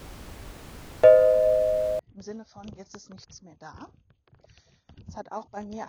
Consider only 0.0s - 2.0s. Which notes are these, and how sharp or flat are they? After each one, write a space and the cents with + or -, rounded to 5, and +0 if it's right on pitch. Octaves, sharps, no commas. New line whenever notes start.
C5 -30 D#5 +0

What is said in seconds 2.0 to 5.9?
im Sinne von, jetzt ist nichts mehr da. Es hat auch bei mir